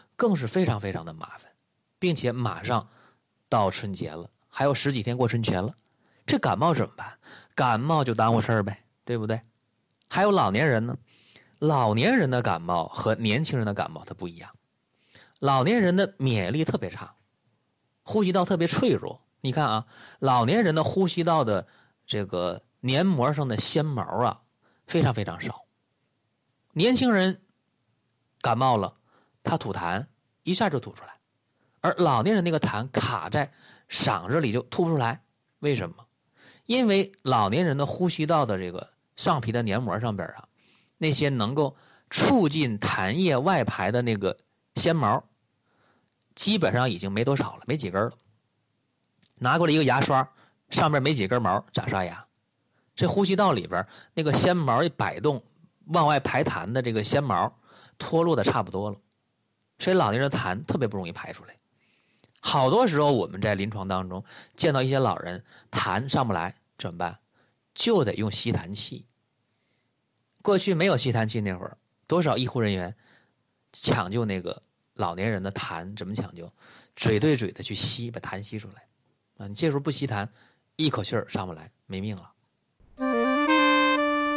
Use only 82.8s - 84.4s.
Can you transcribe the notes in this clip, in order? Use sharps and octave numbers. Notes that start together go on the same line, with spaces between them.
C4 D5
A#3
C4
D4
D#4 C5
D4
D5